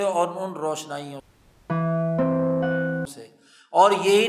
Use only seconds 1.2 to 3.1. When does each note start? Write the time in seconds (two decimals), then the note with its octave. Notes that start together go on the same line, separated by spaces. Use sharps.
1.70 E3
2.18 C4
2.62 F#5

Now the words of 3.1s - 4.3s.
سے اور یہی